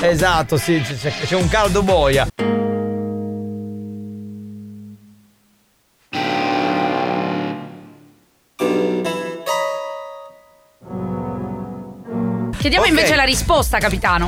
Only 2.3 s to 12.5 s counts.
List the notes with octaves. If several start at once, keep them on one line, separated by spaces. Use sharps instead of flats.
G#2 A#3
B1 A2 D3 D4 F4 G5
B1 G2 B2 D6
E3 E4
C#5 D#5 A#5 B5
C2 F2 A2 C#3 F#3 B3
A#1 G2 A#2 F#3 A3 A#3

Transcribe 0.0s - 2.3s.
Esatto, sì, c'è, c'è- un caldo boia.